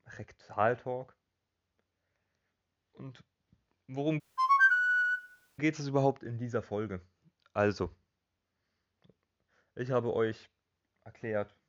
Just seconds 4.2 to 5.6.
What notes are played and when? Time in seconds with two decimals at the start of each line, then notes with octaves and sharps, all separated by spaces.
4.38 C6
4.48 C#6
4.59 G6
4.70 F#6